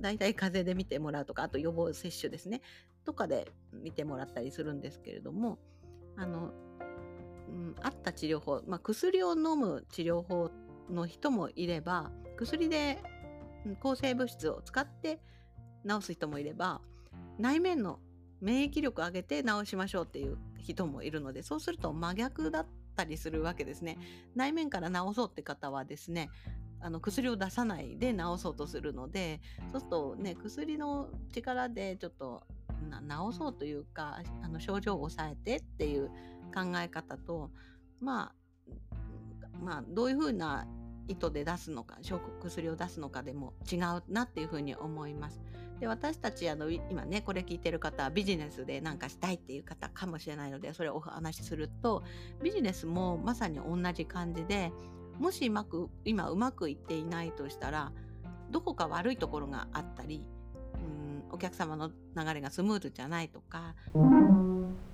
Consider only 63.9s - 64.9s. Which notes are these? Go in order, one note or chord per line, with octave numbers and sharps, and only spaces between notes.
D#3
C4
D#4
G3
F#3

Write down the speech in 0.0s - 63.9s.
大体風邪で見てもらうとかあと予防接種ですね。とかで見てもらったりするんですけれどもあの、うん、あった治療法、まあ、薬を飲む治療法の人もいれば薬で抗生物質を使って治す人もいれば内面の免疫力を上げて治しましょうっていう人もいるのでそうすると真逆だったりするわけですね。内面から治そうって方はですねあの薬を出さないで治そうとするのでそうするとね薬の力でちょっと治そうというかあの症状を抑えてっていう考え方とまあまあ、どういうふうな意図で出すのか薬を出すのかでも違うなっていうふうに思います。で私たちあの今ねこれ聞いてる方はビジネスで何かしたいっていう方かもしれないのでそれをお話しするとビジネスもまさに同じ感じでもしうまく今うまくいっていないとしたらどこか悪いところがあったりうんお客様の流れがスムーズじゃないとか、